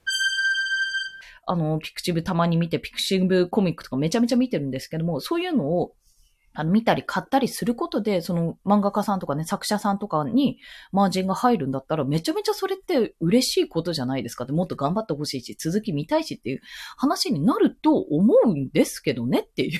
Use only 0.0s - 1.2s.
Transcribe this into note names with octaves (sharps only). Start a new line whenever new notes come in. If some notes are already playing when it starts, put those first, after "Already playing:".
G6